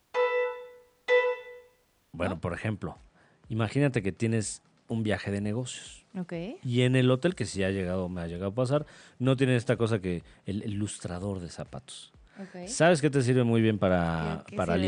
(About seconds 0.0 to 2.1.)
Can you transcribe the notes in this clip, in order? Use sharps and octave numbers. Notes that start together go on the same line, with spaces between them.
A4 B4
A4 B4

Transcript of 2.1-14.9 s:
bueno, por ejemplo, imagínate que tienes un viaje de negocios. Ok. Y en el hotel, que sí ha llegado, me ha llegado a pasar, no tienen esta cosa que el, el lustrador de zapatos. ¿Sabes qué te sirve muy bien para, ¿Qué- qué para sirve?